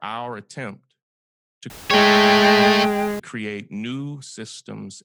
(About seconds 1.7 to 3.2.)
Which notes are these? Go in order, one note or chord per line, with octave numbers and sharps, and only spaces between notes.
G#3 A3 C#5 G5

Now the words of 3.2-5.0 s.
create new systems